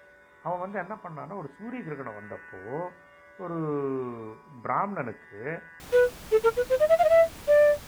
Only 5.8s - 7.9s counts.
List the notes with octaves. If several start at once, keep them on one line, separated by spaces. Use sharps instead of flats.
B4
A4
A#4
B4
C5
D#5
E5
F5
D#5
E5
D5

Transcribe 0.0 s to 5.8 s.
அவன் வந்து என்ன பண்ணான்னா ஒரு சூரிய கிரகணம் வந்தப்போ ஒரு பிராமணனுக்கு